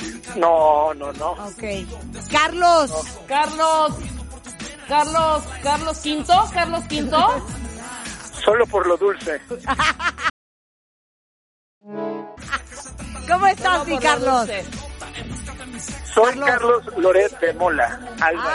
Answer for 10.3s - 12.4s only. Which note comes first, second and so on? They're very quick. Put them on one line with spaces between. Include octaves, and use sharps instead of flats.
G#3 D3 E4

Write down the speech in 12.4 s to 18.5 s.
¿Cómo estás, mi Carlos? dulce. Soy Carlos Loret de Mola, Álvarez.